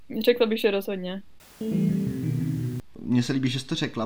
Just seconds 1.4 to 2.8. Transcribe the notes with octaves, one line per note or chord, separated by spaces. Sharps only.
A3
E3 G3
C3
C3
B2 D#3
C3
B2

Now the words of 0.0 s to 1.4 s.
Řekla bych, že rozhodně.